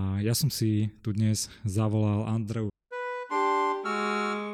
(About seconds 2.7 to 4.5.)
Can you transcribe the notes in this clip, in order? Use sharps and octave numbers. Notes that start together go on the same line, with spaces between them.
B4
D4 G4 C6
G#3 F#4 C#6 E6 F6